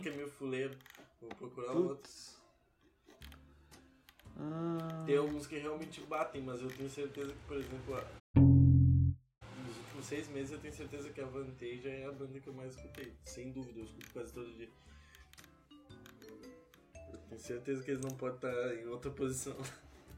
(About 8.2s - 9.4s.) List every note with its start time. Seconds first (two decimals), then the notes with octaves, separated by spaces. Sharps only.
8.36 F1 C3 C#4